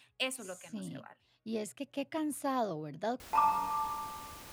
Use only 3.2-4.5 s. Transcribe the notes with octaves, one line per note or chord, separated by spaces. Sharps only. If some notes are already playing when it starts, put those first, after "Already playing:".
A5 A#5 D6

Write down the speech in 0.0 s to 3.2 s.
Eso es lo que nos Sí, lleva. y es que qué cansado, ¿verdad?